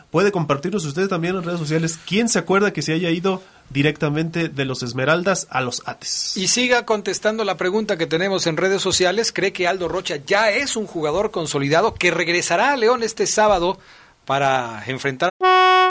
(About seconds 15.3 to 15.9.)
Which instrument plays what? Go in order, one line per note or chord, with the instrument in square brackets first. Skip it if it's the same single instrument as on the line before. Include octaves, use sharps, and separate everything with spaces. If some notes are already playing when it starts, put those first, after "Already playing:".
[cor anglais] F#4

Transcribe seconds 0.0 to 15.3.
Puede compartirnos ustedes también en redes sociales. ¿Quién se acuerda que se haya ido directamente de los Esmeraldas a los Ates? Y siga contestando la pregunta que tenemos en redes sociales. ¿Cree que Aldo Rocha ya es un jugador consolidado que regresará a León este sábado para enfrentar